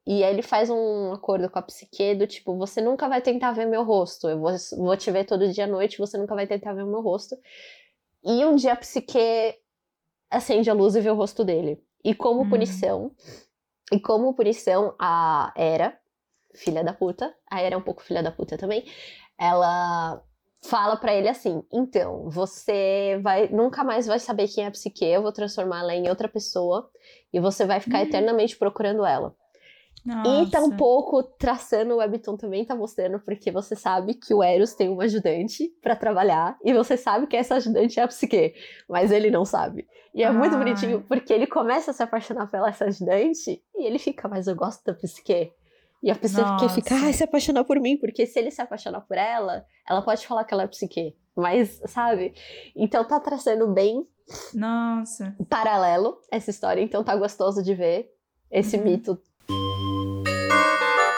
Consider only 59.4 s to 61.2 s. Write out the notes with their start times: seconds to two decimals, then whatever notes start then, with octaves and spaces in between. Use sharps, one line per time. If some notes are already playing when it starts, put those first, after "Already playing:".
59.49 G2 C6
60.26 C#5 D#6 A#6 C#7
60.50 D#4 C5 C#6 D6 F#6 C7
60.81 B4 C5 A5 D#6
60.97 G4 A4 D5 F5 D#6 A6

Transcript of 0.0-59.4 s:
E aí ele faz um acordo com a Psique do tipo: você nunca vai tentar ver meu rosto. Eu vou, vou te ver todo dia à noite, você nunca vai tentar ver o meu rosto. E um dia a Psique acende a luz e vê o rosto dele. E como Hum. punição. E como punição, a Hera, filha da puta, a Hera é um pouco filha da puta também, ela fala pra ele assim: então, você vai nunca mais vai saber quem é a Psique, eu vou transformá-la em outra pessoa e você vai ficar Hum. eternamente procurando ela. E tá um Nossa. pouco traçando o Webtoon também tá mostrando, porque você sabe que o Eros tem uma ajudante pra trabalhar, e você sabe que essa ajudante é a Psique, mas ele não sabe. E é muito Ai. bonitinho, porque ele começa a se apaixonar pela essa ajudante, e ele fica, mas eu gosto da Psique. E a Psique Nossa. fica, ai, se apaixonar por mim, porque se ele se apaixonar por ela, ela pode falar que ela é Psique. Mas, sabe? Então tá traçando bem Nossa. paralelo essa história, então tá gostoso de ver esse Uhum. mito